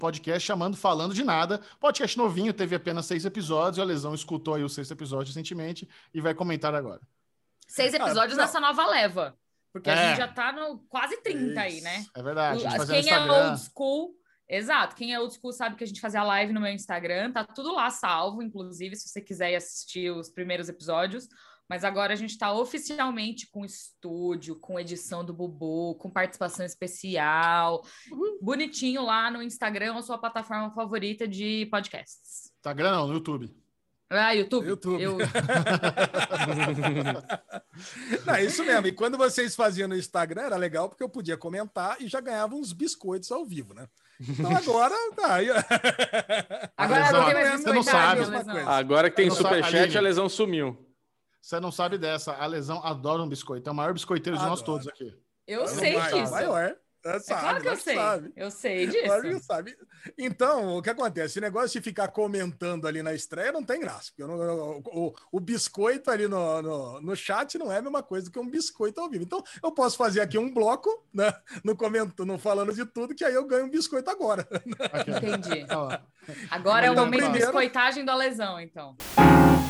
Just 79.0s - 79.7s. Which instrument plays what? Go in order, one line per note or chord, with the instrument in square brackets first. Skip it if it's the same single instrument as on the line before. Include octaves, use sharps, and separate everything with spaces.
[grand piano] D#2 C#3 F3 C4 G#5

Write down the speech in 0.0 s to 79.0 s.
podcast chamando Falando de Nada. Podcast novinho, teve apenas seis episódios. A Lesão escutou aí os seis episódios recentemente e vai comentar agora. Seis episódios ah, nessa nova leva. Porque é. a gente já tá no quase 30 Isso. aí, né? É verdade. quem é old school. Exato, quem é old school sabe que a gente fazia live no meu Instagram, tá tudo lá salvo, inclusive, se você quiser assistir os primeiros episódios. Mas agora a gente está oficialmente com estúdio, com edição do Bubu, com participação especial, uhum. bonitinho lá no Instagram, a sua plataforma favorita de podcasts. Instagram não, no YouTube. Ah, YouTube. YouTube. Eu... não, é isso mesmo. E quando vocês faziam no Instagram, era legal porque eu podia comentar e já ganhava uns biscoitos ao vivo, né? Então agora. Tá, aí... Agora não tem mais Você não sabe. Agora que tem superchat, a lesão sumiu. Você não sabe dessa. A lesão adora um biscoito. É o maior biscoiteiro de nós todos aqui. Eu Não sei disso. Maior. É, É sabe, claro que eu sei. sabe. Eu sei disso. Claro que sabe. Então, o que acontece? Esse negócio de ficar comentando ali na estreia não tem graça. Porque eu não- eu- o, o biscoito ali no, no, no chat não é a mesma coisa que um biscoito ao vivo. Então, eu posso fazer aqui um bloco, né? No comento, no falando de tudo, que aí eu ganho um biscoito agora. Entendi. Ó Agora é o momento de primeiro- biscoitagem do lesão, então.